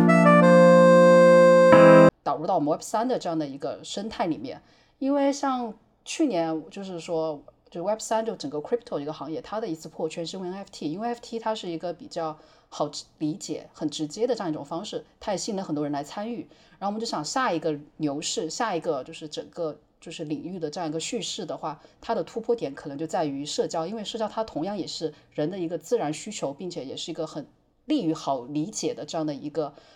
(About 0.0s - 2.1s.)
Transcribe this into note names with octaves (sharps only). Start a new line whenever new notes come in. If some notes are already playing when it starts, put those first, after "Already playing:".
Already playing: F3 A#3 D4 F4
E5
D5
C5
E3 G#3 C4 E4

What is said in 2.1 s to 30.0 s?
导入到我们 Web 三的这样的一个生态里面。因为像 去年就是说，就 Web 三就整个 crypto 一个行业，它的一次破圈是因为 NFT，因为 NFT 它是一个比较好理解、很直接的这样一种方式，它也吸引了很多人来参与。然后我们就想，下一个牛市，下一个就是整个就是领域的这样一个叙事的话，它的突破点可能就在于社交，因为社交它同样也是人的一个自然需求，并且也是一个很利于好理解的这样的一个